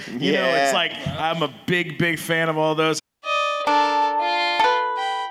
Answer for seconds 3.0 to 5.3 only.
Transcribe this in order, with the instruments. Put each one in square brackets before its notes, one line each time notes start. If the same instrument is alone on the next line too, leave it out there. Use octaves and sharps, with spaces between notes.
[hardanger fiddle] D5 D#5
[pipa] D4 [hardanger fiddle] A4 A#4
[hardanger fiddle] F4 C6
[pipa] A4 B4
[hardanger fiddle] G5 B5